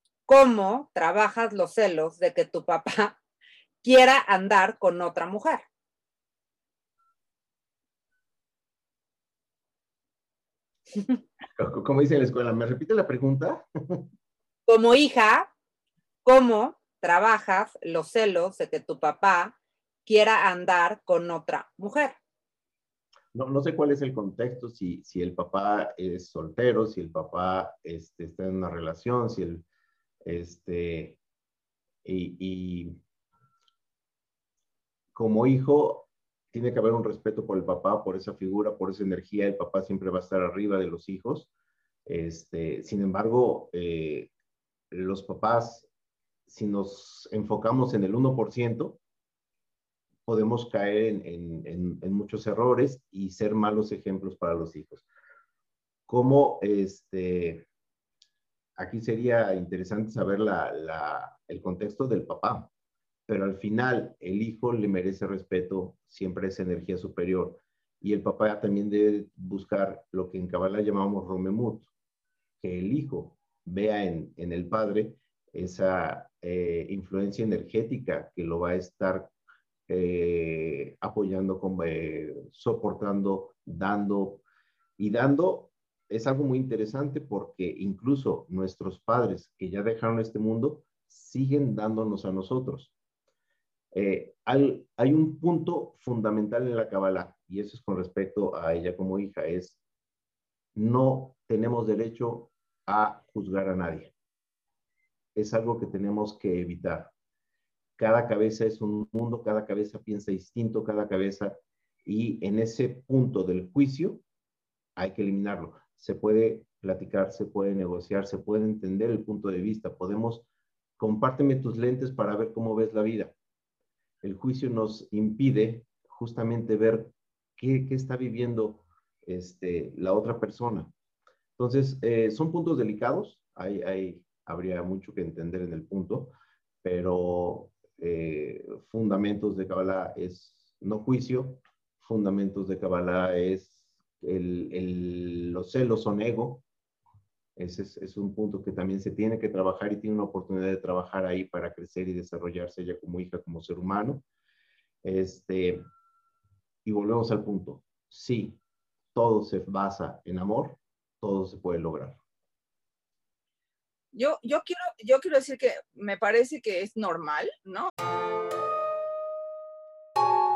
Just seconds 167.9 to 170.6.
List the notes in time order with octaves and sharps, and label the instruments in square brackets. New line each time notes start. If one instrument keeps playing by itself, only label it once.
[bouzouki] F3 A3
D#5
F#4 G#5 A5